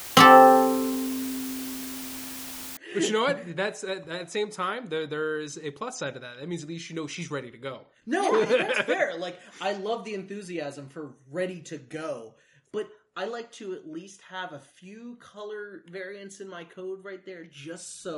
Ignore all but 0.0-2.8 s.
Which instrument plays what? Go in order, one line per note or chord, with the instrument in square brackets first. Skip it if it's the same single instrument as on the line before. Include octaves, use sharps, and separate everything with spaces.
[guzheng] C4 G4 A4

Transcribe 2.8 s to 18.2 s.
But you know what? That's at that same time there there is a plus side to that. That means at least you know she's ready to go. No, that's fair. Like I love the enthusiasm for ready to go, but I like to at least have a few color variants in my code right there, just so.